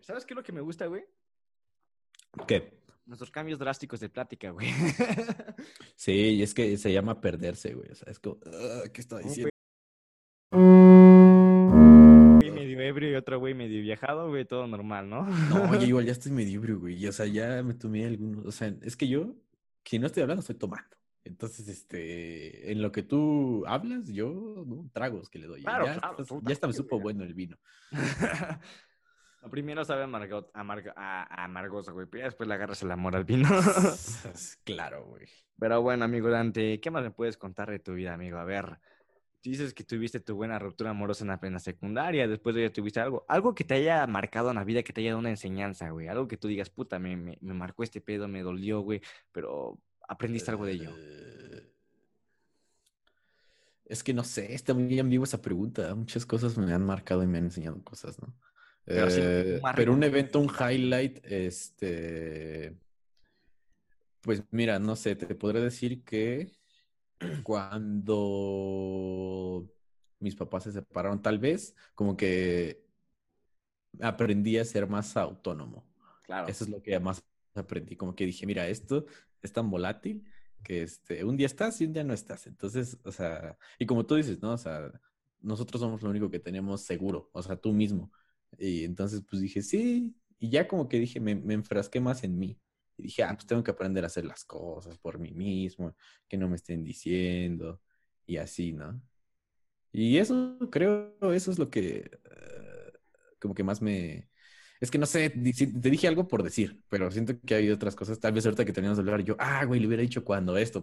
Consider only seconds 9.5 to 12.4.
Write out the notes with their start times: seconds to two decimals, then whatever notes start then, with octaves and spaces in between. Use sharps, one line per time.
10.55 F#3
11.70 D#2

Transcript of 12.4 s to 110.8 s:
Un güey medio ebrio y otro güey medio viajado, güey, todo normal, ¿no? No, yo igual ya estoy medio ebrio, güey. Y, o sea, ya me tomé algunos. O sea, es que yo, si no estoy hablando, estoy tomando. Entonces, este, en lo que tú hablas, yo, ¿no? tragos que le doy. Claro, ya, claro, ya está, me supo bueno el vino. Primero sabe amargo, amargo, a, amargoso, güey, pero después le agarras el amor al vino. claro, güey. Pero bueno, amigo Dante, ¿qué más me puedes contar de tu vida, amigo? A ver, dices que tuviste tu buena ruptura amorosa en la plena secundaria, después de ella tuviste algo, algo que te haya marcado en la vida, que te haya dado una enseñanza, güey, algo que tú digas, puta, me, me, me marcó este pedo, me dolió, güey, pero aprendiste algo de ello. Eh, es que no sé, está muy ambigua esa pregunta. Muchas cosas me han marcado y me han enseñado cosas, ¿no? Pero, eh, pero un evento, un highlight, este. Pues mira, no sé, te podré decir que cuando mis papás se separaron, tal vez como que aprendí a ser más autónomo. Claro. Eso es lo que más aprendí, como que dije, mira, esto es tan volátil que este, un día estás y un día no estás. Entonces, o sea, y como tú dices, ¿no? O sea, nosotros somos lo único que tenemos seguro, o sea, tú mismo. Y entonces, pues dije, sí, y ya como que dije, me, me enfrasqué más en mí. Y dije, ah, pues tengo que aprender a hacer las cosas por mí mismo, que no me estén diciendo, y así, ¿no? Y eso, creo, eso es lo que, eh, como que más me, es que no sé, te dije algo por decir, pero siento que hay otras cosas. Tal vez ahorita que teníamos que hablar, yo, ah, güey, le hubiera dicho cuando esto,